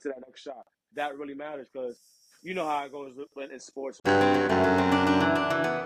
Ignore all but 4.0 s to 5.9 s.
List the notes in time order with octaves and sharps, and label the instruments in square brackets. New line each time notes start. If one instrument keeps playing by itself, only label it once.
[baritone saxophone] G2 [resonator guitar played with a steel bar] F#3
[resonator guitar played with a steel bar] C4
F#3
[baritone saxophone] F#2 [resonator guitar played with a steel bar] A3
[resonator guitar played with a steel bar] F#3
C4
D4
D4
E3
D4
E3
B3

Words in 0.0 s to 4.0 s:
to that next shot? that really matters because you know how it goes in sports,